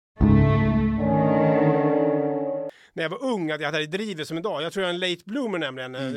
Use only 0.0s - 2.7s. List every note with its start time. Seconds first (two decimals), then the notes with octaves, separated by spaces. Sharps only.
0.21 C#2 G#2 A3
0.98 D3 D#3 C#4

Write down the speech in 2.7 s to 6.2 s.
när jag var ung att jag hade drivet som idag. Jag tror jag är en late bloomer nämligen. Mm.